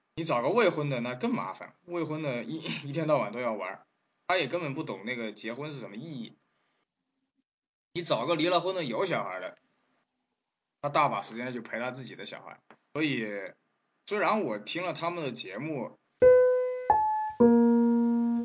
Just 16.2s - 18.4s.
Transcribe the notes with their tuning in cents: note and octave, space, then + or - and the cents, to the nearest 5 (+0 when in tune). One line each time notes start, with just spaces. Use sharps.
B4 +30
A5 -40
A#3 +15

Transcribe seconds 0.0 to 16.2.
你找个未婚的那更麻烦，未婚的一一天到晚都要玩，他也根本不懂那个结婚是什么意义。你找个离了婚的有小孩的，他大把时间就陪他自己的小孩。所以，虽然我听了他们的节目，